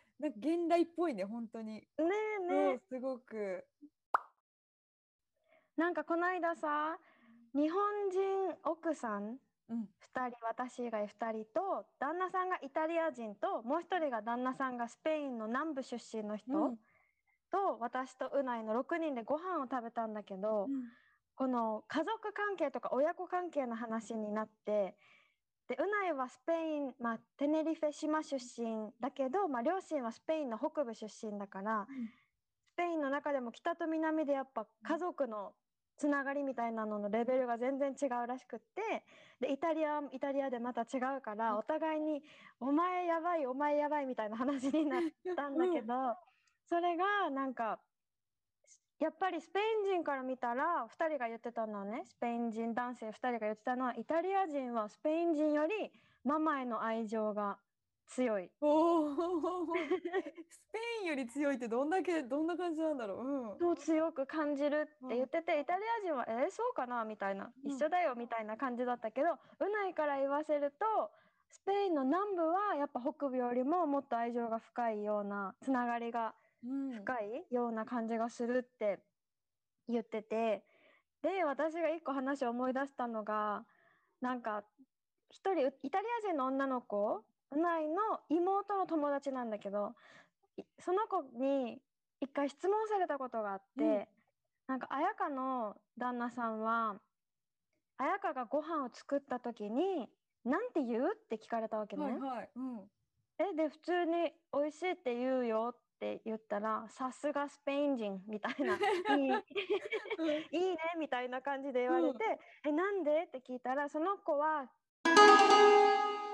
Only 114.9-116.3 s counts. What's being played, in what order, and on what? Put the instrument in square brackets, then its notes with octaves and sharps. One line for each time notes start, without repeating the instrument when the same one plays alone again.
[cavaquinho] E4
G#4
G4
G4
G#4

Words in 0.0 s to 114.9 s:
なんか現代っぽいね本当に。ねえねえすごく。なんかこの間さ日本人奥さんうん。2人私以外2人と旦那さんがイタリア人ともう1人が旦那さんがスペインの南部出身の人、うん と私とうないの6人でご飯を食べたんだけど、この家族関係とか親子関係の話になってでうないはスペイン、まあ、テネリフェ島出身だけど、まあ、両親はスペインの北部出身だから、スペインの中でも北と南でやっぱ家族のつながりみたいなののレベルが全然違うらしくってでイタリアイタリアでまた違うからお互いに「お前やばいお前やばい」みたいな話になったんだけど、それがなんか やっぱりスペイン人から見たら2人が言ってたのはねスペイン人男性2人が言ってたのはイタリア人はスペイン人よりママへの愛情が 強い。おおスペインより強いってどんだけどんな感じなんだろう、うん、と強く感じるって言ってて、イタリア人は「えーそうかな?」みたいな「うん。一緒だよ」みたいな感じだったけど、うないから言わせるとスペインの南部はやっぱ北部よりももっと愛情が深いようなつながりがうん、深いような感じがするって言っててで私が一個話を思い出したのがなんか一人イタリア人の女の子うないの妹の友達なんだけどいその子に一回質問されたことがあって、うんなんか綾香の旦那さんは綾香がご飯を作った時に「なんて言う?」って聞かれたわけね。はいはい、うん、えで普通に「美味しいって言うよ」って言ったら「さすがスペイン人」みたいな「いいいいね」みたいな感じで言われて「えなんで?」って聞いたらその子は